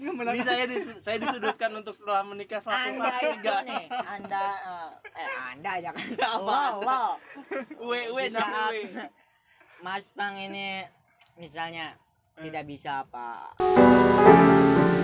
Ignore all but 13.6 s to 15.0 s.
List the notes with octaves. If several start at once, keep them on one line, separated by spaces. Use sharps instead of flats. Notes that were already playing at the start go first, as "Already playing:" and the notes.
Already playing: F#4 G#4
E2 B2 G3 B3
G#4
C#3 F3 A3 G4 A4
D3 F3